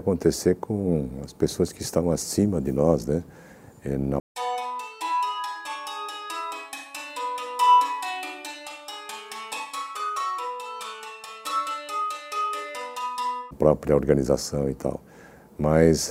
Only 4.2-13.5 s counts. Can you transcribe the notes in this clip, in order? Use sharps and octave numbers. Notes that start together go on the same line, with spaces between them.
B3 F#5 A5
B3
A4
E4 G#5 B5
G#4
G#4
D4 A5 C#6
G#4
G#4
E4
C#4
C#4
D4
B3
B3
A4 B5 D6
C#4
F#4
D4
D4
D4
G#4
A3
A3
C#4 A5 C#6
C#4 C#6 E6
G#4 D6 F#6
F#4 C#6 E6
B3
A4
A3 D6 F#6
A3
A3
D4 C#6 E6
D4
G#4
D4
G#4
D4
B3
B3
B3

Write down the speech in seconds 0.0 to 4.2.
acontecer com as pessoas que estão acima de nós, né? na